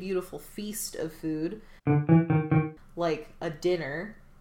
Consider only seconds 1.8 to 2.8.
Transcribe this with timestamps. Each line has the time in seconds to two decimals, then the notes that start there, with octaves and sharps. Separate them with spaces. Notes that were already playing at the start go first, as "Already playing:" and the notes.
1.87 D3
2.09 E3
2.30 D#3
2.51 D#3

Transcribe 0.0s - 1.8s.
beautiful feast of food,